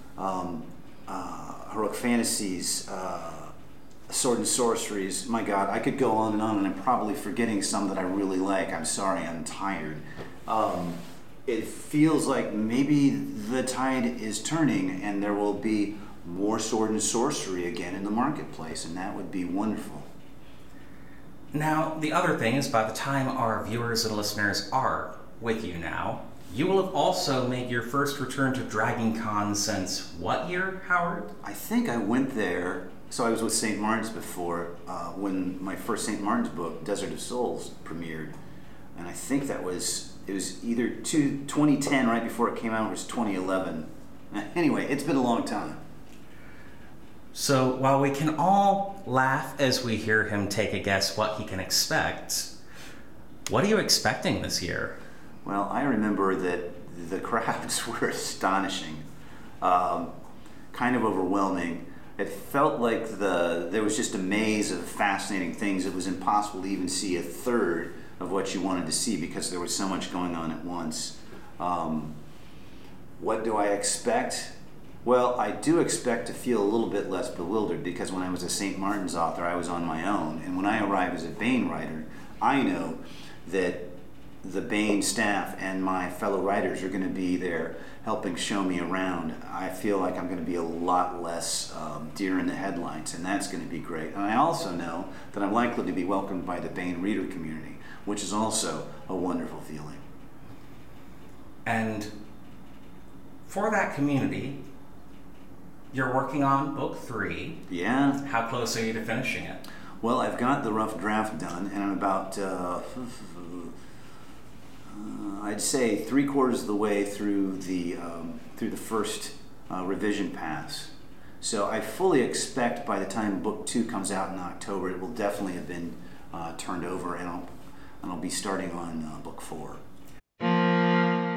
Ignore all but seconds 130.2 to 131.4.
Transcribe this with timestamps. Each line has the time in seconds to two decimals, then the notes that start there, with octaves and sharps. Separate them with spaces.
130.41 F3 A#3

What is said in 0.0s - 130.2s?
um, uh, Heroic Fantasies, uh, Sword and Sorceries. My God, I could go on and on, and I'm probably forgetting some that I really like. I'm sorry, I'm tired. Um, it feels like maybe the tide is turning and there will be more sword and sorcery again in the marketplace, and that would be wonderful. Now, the other thing is by the time our viewers and listeners are with you now, you will have also made your first return to Dragon Con since what year, Howard? I think I went there. So I was with St. Martin's before uh, when my first St. Martin's book, Desert of Souls, premiered, and I think that was it was either two, 2010 right before it came out, or it was 2011. Anyway, it's been a long time. So while we can all laugh as we hear him take a guess what he can expect, what are you expecting this year? Well, I remember that the crowds were astonishing, um, kind of overwhelming. It felt like the there was just a maze of fascinating things. It was impossible to even see a third of what you wanted to see because there was so much going on at once. Um, what do I expect? Well, I do expect to feel a little bit less bewildered because when I was a St. Martin's author, I was on my own. And when I arrive as a Baen writer, I know that the Baen staff and my fellow writers are going to be there helping show me around. I feel like I'm going to be a lot less um, deer in the headlines, and that's going to be great. And I also know that I'm likely to be welcomed by the Baen reader community, which is also a wonderful feeling. And for that community, you're working on book three. Yeah. How close are you to finishing it? Well, I've got the rough draft done, and I'm about, uh, uh, I'd say, three quarters of the way through the um, through the first uh, revision pass. So I fully expect by the time book two comes out in October, it will definitely have been uh, turned over, and I'll and I'll be starting on uh, book four.